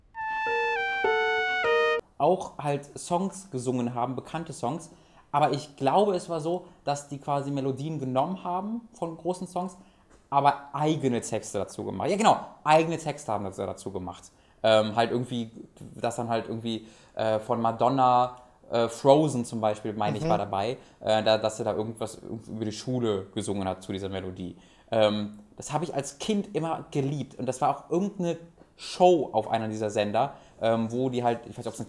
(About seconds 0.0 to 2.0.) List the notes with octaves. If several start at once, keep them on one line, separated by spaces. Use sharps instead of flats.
A5
A#4
G5
A4 F#5
A#4 D#5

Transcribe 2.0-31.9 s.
auch halt Songs gesungen haben, bekannte Songs. Aber ich glaube, es war so, dass die quasi Melodien genommen haben von großen Songs, aber eigene Texte dazu gemacht. Ja, genau, eigene Texte haben sie dazu gemacht. Ähm, halt irgendwie, das dann halt irgendwie äh, von Madonna, äh, Frozen zum Beispiel, meine ich, war dabei, äh, da, dass sie da irgendwas über die Schule gesungen hat zu dieser Melodie. Ähm, das habe ich als Kind immer geliebt. Und das war auch irgendeine Show auf einer dieser Sender, ähm, wo die halt, ich weiß nicht, ob es eine